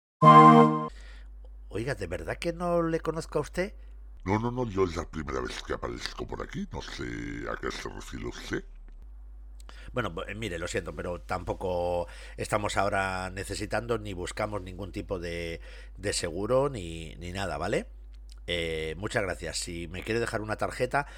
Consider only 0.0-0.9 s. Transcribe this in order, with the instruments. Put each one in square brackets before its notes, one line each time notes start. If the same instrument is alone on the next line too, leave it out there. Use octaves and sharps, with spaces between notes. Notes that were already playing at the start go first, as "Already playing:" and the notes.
[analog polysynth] D#3 A#3 [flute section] C6